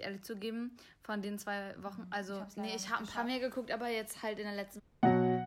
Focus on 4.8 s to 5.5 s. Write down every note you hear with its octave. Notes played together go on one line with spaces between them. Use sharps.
B2 F#3 F#5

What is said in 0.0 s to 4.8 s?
ehrlich zugeben, von den zwei Wochen. Mhm. Also, ich nee, ich habe ein paar mehr geguckt, aber jetzt halt in der letzten